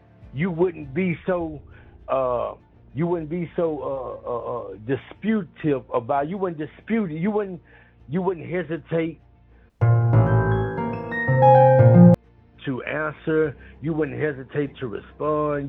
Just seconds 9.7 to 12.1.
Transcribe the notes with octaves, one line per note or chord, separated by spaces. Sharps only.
A#2
A1
G6
G#6
A#3
E7
A#6
C3
G#5
G5
A#2
F3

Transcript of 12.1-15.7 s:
to answer. You wouldn't hesitate to respond.